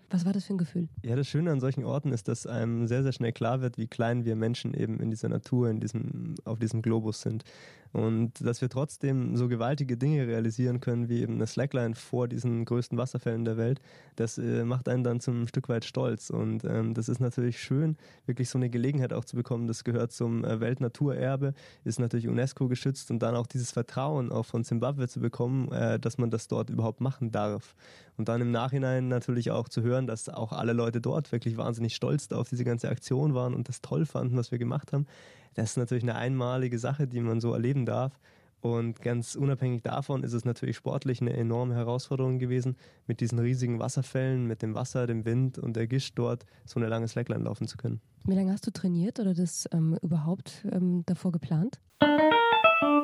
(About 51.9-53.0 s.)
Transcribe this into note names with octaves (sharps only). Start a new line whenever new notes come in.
D4
D#4
A#4
A5
E5
D4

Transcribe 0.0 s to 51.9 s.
Was war das für ein Gefühl? Ja, das Schöne an solchen Orten ist, dass einem sehr, sehr schnell klar wird, wie klein wir Menschen eben in dieser Natur, in diesem, auf diesem Globus sind. Und dass wir trotzdem so gewaltige Dinge realisieren können, wie eben eine Slackline vor diesen größten Wasserfällen der Welt, das äh, macht einen dann zum Stück weit stolz. Und ähm, das ist natürlich schön, wirklich so eine Gelegenheit auch zu bekommen. Das gehört zum äh, Weltnaturerbe, ist natürlich UNESCO geschützt und dann auch dieses Vertrauen auch von Zimbabwe zu bekommen, äh, dass man das dort überhaupt machen darf. Und dann im Nachhinein natürlich auch zu hören, dass auch alle Leute dort wirklich wahnsinnig stolz auf diese ganze Aktion waren und das toll fanden, was wir gemacht haben das ist natürlich eine einmalige Sache, die man so erleben darf. Und ganz unabhängig davon ist es natürlich sportlich eine enorme Herausforderung gewesen, mit diesen riesigen Wasserfällen, mit dem Wasser, dem Wind und der Gischt dort so eine lange Slackline laufen zu können. Wie lange hast du trainiert oder das ähm, überhaupt ähm, davor geplant?